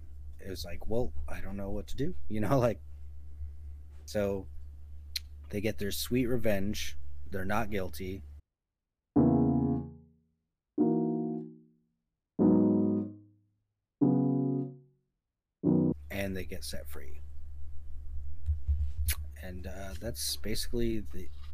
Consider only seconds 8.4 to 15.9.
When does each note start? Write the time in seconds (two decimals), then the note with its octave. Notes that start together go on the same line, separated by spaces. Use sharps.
9.16 E2 C#3 E3 A#3 E4
10.78 E3 A#3 D#4 F#4
12.39 G#2 F#3 B3 D#4
14.01 C#3 F#3 B3 F#4
15.63 F#2 D#3 F#3 B3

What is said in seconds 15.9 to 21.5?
and they get set free. And uh, that's basically the